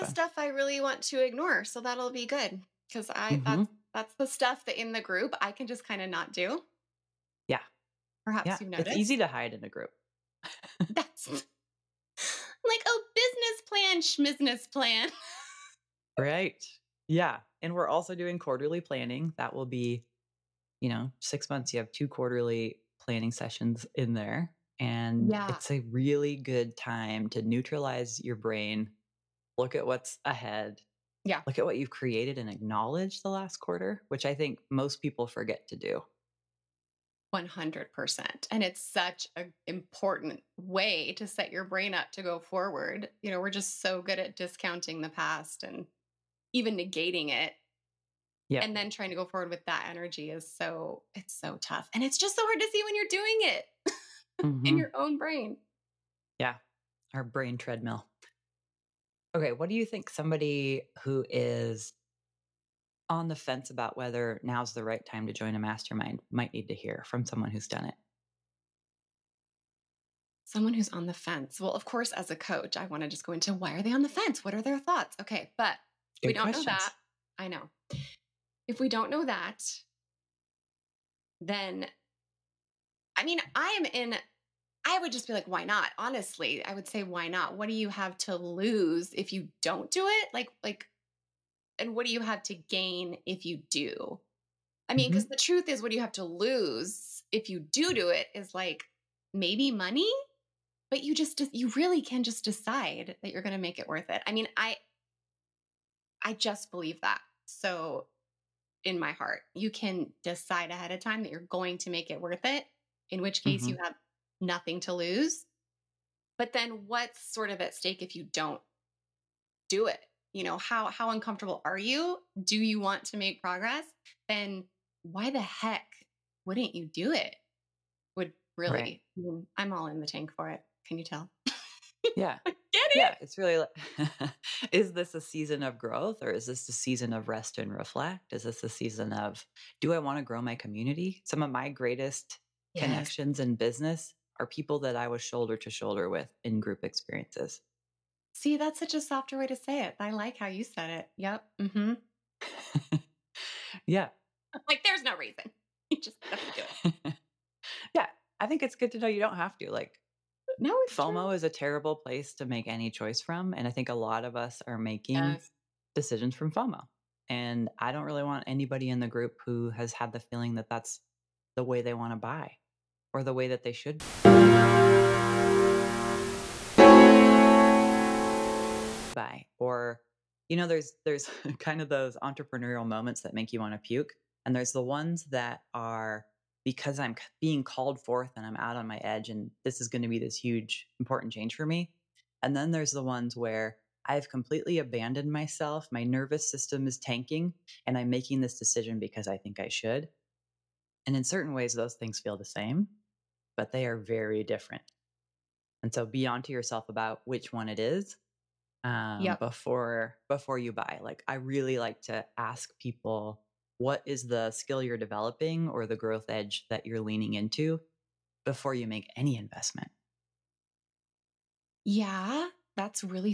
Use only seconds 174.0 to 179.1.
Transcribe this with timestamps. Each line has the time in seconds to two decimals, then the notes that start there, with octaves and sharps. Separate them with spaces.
174.25 A#2 G3 F4
176.78 A3 C4 E4 F#4 C#5 G#5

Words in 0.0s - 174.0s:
fun. stuff I really want to ignore. So that'll be good because I mm-hmm. that's that's the stuff that in the group I can just kind of not do. Yeah. Perhaps yeah. you've noticed. It's easy to hide in a group. that's like oh business plan, schmizness plan. right. Yeah. And we're also doing quarterly planning. That will be, you know, six months. You have two quarterly planning sessions in there. And yeah. it's a really good time to neutralize your brain, look at what's ahead. Yeah. Look at what you've created and acknowledge the last quarter, which I think most people forget to do. 100%. And it's such an important way to set your brain up to go forward. You know, we're just so good at discounting the past and even negating it. Yeah. And then trying to go forward with that energy is so, it's so tough. And it's just so hard to see when you're doing it mm-hmm. in your own brain. Yeah. Our brain treadmill. Okay. What do you think somebody who is on the fence about whether now's the right time to join a mastermind might need to hear from someone who's done it? Someone who's on the fence. Well, of course, as a coach, I want to just go into why are they on the fence? What are their thoughts? Okay. But Good we don't questions. know that. I know. If we don't know that, then I mean, I am in I would just be like, why not? Honestly, I would say, why not? What do you have to lose if you don't do it? Like, like, and what do you have to gain if you do? I mean, because mm-hmm. the truth is, what do you have to lose if you do do it is like maybe money, but you just, you really can just decide that you're going to make it worth it. I mean, I, I just believe that. So in my heart, you can decide ahead of time that you're going to make it worth it, in which case mm-hmm. you have nothing to lose. But then what's sort of at stake if you don't do it? You know, how how uncomfortable are you? Do you want to make progress? Then why the heck wouldn't you do it? Would really right. I'm all in the tank for it. Can you tell? Yeah. Get it? Yeah, it's really like is this a season of growth or is this a season of rest and reflect? Is this a season of do I want to grow my community? Some of my greatest yes. connections in business are people that I was shoulder to shoulder with in group experiences. See, that's such a softer way to say it. I like how you said it. Yep. Mm-hmm. yeah. Like there's no reason. You just have to do it. yeah. I think it's good to know you don't have to. Like no, FOMO true. is a terrible place to make any choice from. And I think a lot of us are making yes. decisions from FOMO. And I don't really want anybody in the group who has had the feeling that that's the way they want to buy or the way that they should